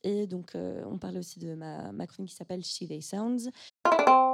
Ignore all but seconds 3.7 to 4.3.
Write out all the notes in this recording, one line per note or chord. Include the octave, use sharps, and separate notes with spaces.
F4
E4
D4
C4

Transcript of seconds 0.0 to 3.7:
Et donc, euh, on parle aussi de ma, ma chronique qui s'appelle She They Sounds